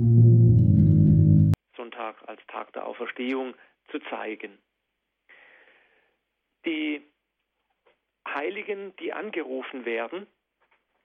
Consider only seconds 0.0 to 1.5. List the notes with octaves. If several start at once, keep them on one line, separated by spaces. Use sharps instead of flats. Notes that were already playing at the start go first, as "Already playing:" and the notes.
Already playing: A#2
F3
G#1
G#1
G#1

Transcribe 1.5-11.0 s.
Sonntag als Tag der Auferstehung, zu zeigen. Die Heiligen, die angerufen werden,